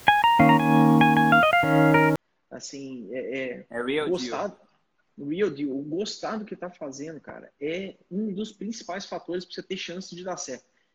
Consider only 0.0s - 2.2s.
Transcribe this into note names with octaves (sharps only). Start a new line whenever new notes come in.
G#5
A#5
D#3 A#3 C#4 F5
A#5
G#5
G#5
G#5
F5
D#5
F5
D#3 C#4
A#4